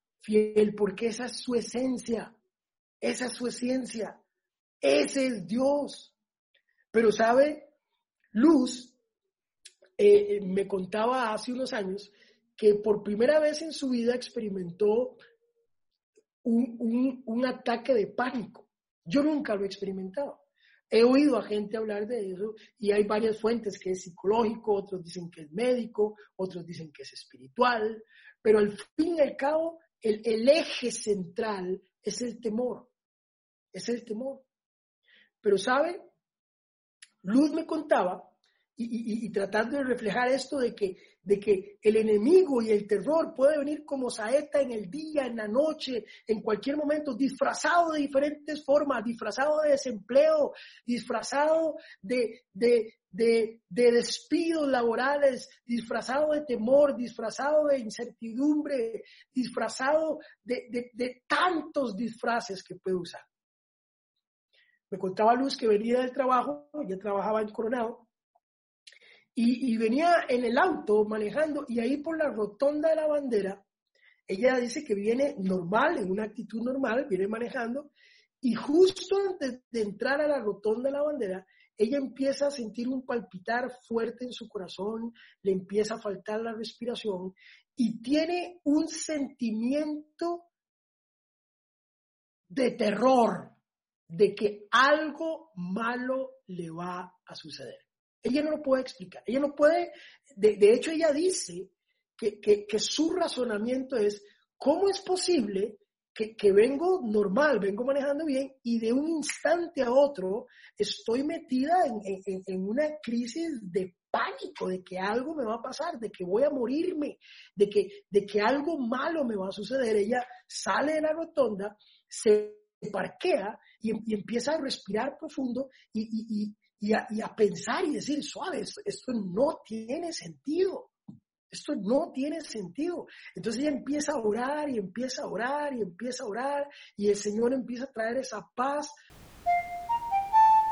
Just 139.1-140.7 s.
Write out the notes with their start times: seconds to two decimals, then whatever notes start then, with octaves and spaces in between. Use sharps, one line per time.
139.46 F5
139.89 A#5
140.11 G5
140.33 A5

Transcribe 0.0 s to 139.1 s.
fiel porque esa es su esencia. Esa es su esencia. Ese es Dios. Pero sabe, Luz eh, me contaba hace unos años que por primera vez en su vida experimentó un, un, ataque de pánico. Yo nunca lo he experimentado. He oído a gente hablar de eso y hay varias fuentes que es psicológico, otros dicen que es médico, otros dicen que es espiritual, pero al fin y al cabo el, el eje central es el temor, es el temor. Pero sabe, Luz me contaba y, tratando de reflejar esto de que, de que el enemigo y el terror puede venir como saeta en el día, en la noche, en cualquier momento, disfrazado de diferentes formas, disfrazado de desempleo, disfrazado de, de, de, despidos laborales, disfrazado de temor, disfrazado de incertidumbre, disfrazado de, de tantos disfraces que puede usar. Me contaba Luz que venía del trabajo, ella trabajaba en Coronado, y, venía en el auto manejando y ahí por la rotonda de la bandera, ella dice que viene normal, en una actitud normal, viene manejando y justo antes de entrar a la rotonda de la bandera, ella empieza a sentir un palpitar fuerte en su corazón, le empieza a faltar la respiración y tiene un sentimiento de terror de que algo malo le va a suceder. Ella no lo puede explicar. Ella no puede, de, hecho ella dice que, que, su razonamiento es, ¿cómo es posible que, que, vengo normal, vengo manejando bien y de un instante a otro estoy metida en, en, en, una crisis de pánico, de que algo me va a pasar, de que voy a morirme, de que, de que algo malo me va a suceder. Ella sale de la rotonda, se parquea y, y empieza a respirar profundo y a, pensar y decir, suave, esto, no tiene sentido. Esto no tiene sentido. Entonces ella empieza a orar y empieza a orar y empieza a orar y el Señor empieza a traer esa paz